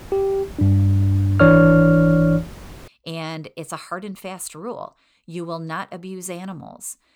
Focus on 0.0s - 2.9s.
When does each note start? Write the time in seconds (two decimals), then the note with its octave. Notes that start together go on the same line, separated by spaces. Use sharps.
0.12 G4
0.59 G2 D4
1.40 G#1 E3 D4 C#5 D5 F6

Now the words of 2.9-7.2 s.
And it's a hard and fast rule. You will not abuse animals.